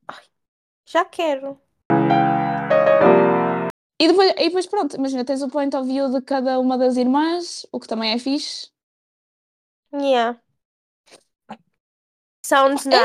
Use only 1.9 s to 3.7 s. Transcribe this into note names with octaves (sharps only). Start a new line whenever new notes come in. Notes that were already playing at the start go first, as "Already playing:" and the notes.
Already playing: C#2 C#3 E3
F5 G5
C#5 D#5
C#5 D#5
C2 C3 F3 A#3 D5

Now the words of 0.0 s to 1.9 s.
Ai, já quero.